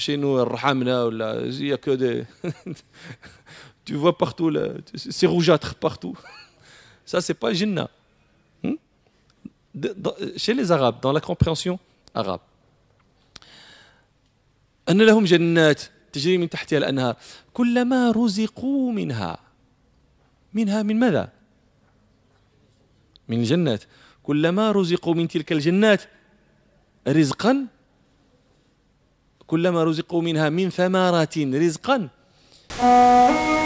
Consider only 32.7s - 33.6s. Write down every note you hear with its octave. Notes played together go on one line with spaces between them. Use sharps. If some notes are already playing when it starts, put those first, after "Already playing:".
B3
D#4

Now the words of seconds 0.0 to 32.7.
chez nous, où il n'y a que des. tu vois partout, c'est rougeâtre partout. Ça c'est pas Jannah. Hmm? Chez les Arabes, dans la compréhension arabe. أن لهم جنات تجري من تحتها الأنهار كلما رزقوا منها منها من ماذا من الجنات كلما رزقوا من تلك الجنات رزقا كلما رزقوا منها من ثمرات رزقا